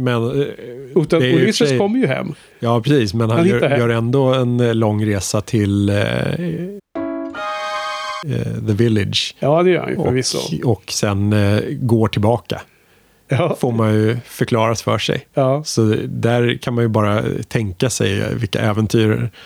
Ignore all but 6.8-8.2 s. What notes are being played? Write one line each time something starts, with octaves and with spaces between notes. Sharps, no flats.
C#4 E4
D#5 G#5 C6 C#6 D#6 F6 G6